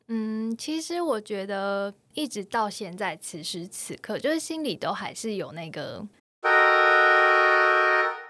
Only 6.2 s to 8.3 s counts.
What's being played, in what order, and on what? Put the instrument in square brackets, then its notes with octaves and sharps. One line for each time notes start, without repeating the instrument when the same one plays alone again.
[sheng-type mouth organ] F#4 A4 A#4 D#5 G5